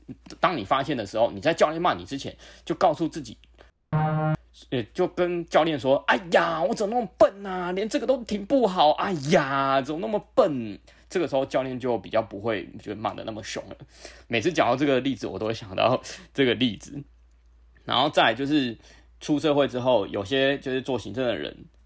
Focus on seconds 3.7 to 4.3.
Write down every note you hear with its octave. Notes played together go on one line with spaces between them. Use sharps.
D#3